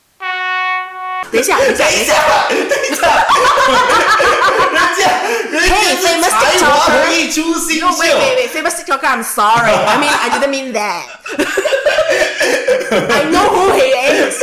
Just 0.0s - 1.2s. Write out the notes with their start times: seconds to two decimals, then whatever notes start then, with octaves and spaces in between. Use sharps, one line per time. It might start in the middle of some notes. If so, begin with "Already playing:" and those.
0.22 F#4
0.88 F#4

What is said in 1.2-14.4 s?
等一下，等一下，等一下。人家 人家是才出新 No, wait, wait, wait. Famous TikToker, I'm sorry. I mean, I didn't mean that. I know who he is.